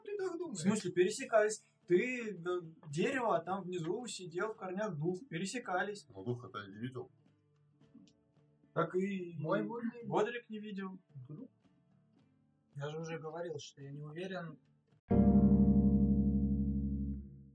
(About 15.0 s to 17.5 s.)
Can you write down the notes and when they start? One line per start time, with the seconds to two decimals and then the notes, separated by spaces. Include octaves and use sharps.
15.11 C#2 G#2 G3 A#3